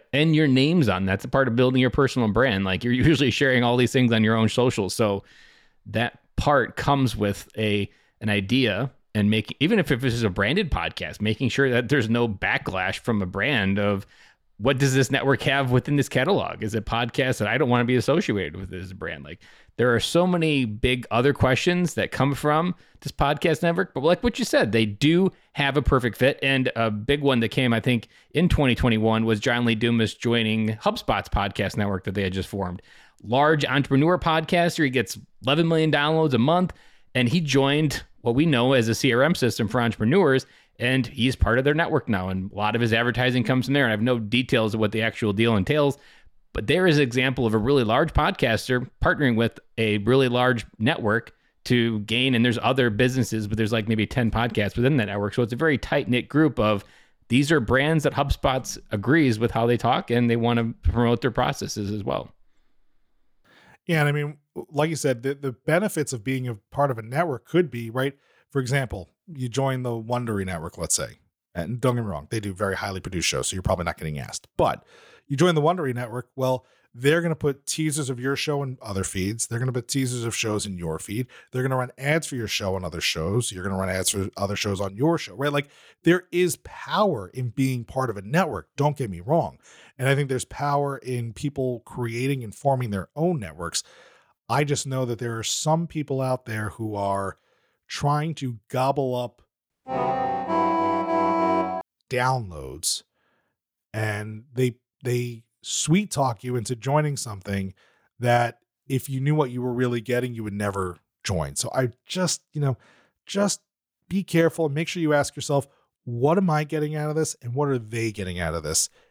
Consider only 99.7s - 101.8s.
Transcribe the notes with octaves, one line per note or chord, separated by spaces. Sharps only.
D2 C3 F#3 C4
B3
C4
G2 F#3
G2 F#3 E4
G2 F#3
G2 F#3 E4
F#2 F#3